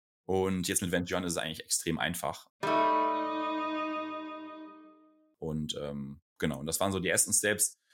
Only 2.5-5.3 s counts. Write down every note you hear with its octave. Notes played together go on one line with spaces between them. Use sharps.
G3 A3 D#4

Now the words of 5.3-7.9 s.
Und ähm, genau, und das waren so die ersten Steps.